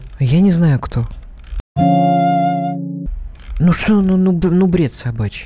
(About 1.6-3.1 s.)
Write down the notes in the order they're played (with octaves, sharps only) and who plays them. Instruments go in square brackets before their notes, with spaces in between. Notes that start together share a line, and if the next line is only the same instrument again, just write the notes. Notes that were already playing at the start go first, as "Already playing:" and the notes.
[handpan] D3 F3 C#4 [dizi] F5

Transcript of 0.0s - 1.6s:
Я не знаю, кто.